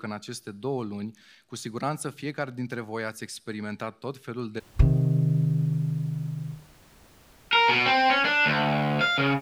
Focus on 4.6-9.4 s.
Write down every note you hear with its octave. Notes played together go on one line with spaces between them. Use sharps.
C3 D#3
A#4
B2
C4
C#4
D4
D2
F5
C#3